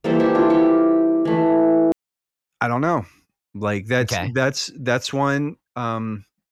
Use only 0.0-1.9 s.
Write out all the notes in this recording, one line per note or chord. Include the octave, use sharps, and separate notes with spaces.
E3 G3 A#3 A4 C5
E4 G4
D4 F4
E4 G4
E3 A3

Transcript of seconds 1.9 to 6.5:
i don't know like that's Okay. that's that's one um